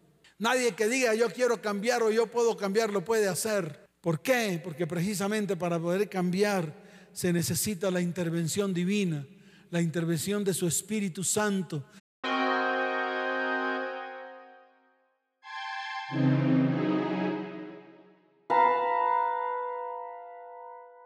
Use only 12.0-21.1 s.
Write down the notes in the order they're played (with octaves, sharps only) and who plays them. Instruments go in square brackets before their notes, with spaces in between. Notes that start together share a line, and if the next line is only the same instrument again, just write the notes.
[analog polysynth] C4 F#4 A#4 D#5 G5 G#5
[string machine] G5 A5 C6 G#6
C#3 E3 C4 D#4
F#3 D#4 E4 G#4
[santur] B4 F5 A5 A#5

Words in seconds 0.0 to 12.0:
Nadie que diga yo quiero cambiar o yo puedo cambiar lo puede hacer. ¿Por qué? Porque precisamente para poder cambiar se necesita la intervención divina, la intervención de su Espíritu Santo,